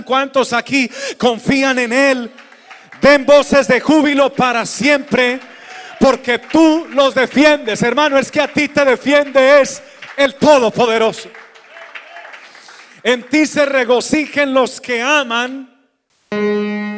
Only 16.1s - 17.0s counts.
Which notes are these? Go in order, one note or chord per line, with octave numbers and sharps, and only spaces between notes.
G#3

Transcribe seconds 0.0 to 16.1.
¿Cuántos aquí confían en Él? Den voces de júbilo para siempre, porque tú los defiendes. Hermano, es que a ti te defiende es el Todopoderoso. En ti se regocijen los que aman